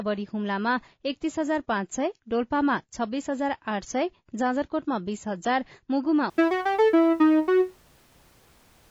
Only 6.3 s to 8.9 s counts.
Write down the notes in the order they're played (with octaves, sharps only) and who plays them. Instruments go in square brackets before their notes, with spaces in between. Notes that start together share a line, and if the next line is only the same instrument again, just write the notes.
[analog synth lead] E4
F#4
G4
A4
E4
D#4
F#4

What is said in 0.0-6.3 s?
बढ़ी हुम्लामा एकतीस हजार पाँच सय डोल्पामा छब्बीस हजार आठ सय जाजरकोटमा बीस हजार मुगुमा